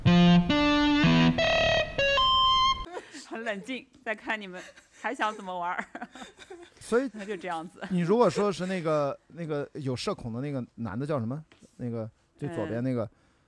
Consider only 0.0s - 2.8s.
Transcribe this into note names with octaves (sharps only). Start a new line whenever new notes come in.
F3
D4
E3 B3
D#5 E5
C#5
C6